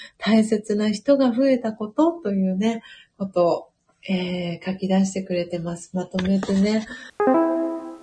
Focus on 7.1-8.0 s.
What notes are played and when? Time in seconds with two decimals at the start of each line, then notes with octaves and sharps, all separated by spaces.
7.20 G#4
7.27 C4
7.34 E4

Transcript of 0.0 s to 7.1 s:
大切な人が増えたことというね、ことを、えー、書き出してくれてます。まとめてね、